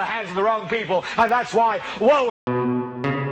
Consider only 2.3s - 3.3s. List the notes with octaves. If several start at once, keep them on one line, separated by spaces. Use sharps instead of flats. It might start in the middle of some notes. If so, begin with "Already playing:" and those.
B2
C#3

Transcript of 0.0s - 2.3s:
hands of the wrong people. And that's why woe